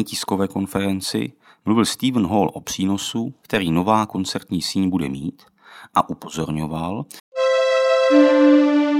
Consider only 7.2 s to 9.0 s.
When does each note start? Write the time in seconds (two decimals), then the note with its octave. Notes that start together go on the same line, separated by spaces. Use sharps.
7.34 C5 E5
8.09 D4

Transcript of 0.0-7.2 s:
tiskové konferenci mluvil Stephen Hall o přínosu, který nová koncertní síň bude mít a upozorňoval,